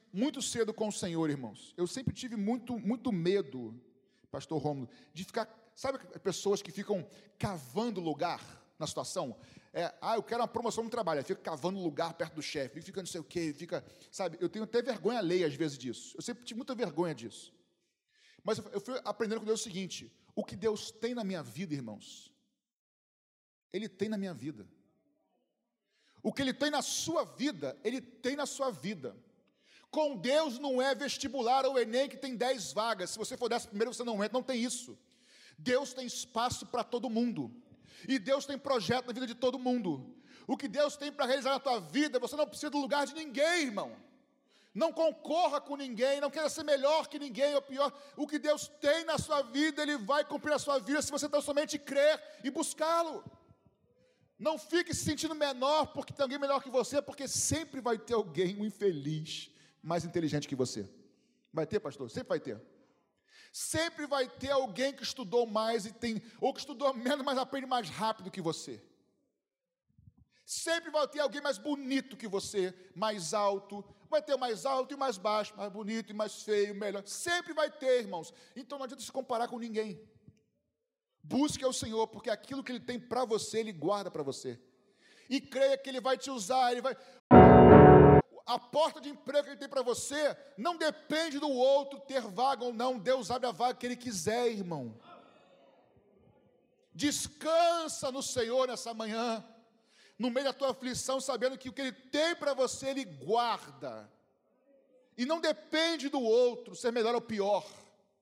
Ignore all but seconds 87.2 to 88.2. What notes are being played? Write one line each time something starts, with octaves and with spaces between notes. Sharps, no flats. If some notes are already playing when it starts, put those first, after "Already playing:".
E1 D2 D3 F#3 B3
E1 D2 D3 F#3